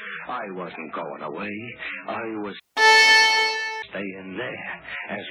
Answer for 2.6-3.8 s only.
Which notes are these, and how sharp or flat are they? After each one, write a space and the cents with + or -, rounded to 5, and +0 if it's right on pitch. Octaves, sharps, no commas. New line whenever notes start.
A4 +5